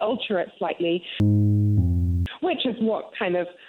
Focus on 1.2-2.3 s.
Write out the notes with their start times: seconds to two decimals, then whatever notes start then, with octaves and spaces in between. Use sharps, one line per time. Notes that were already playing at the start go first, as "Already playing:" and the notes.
Already playing: G#2
1.77 F2